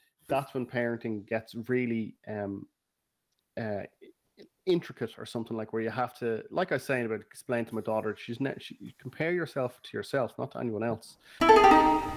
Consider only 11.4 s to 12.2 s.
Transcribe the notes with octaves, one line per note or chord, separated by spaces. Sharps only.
E4
A4
G#4
G4
D#4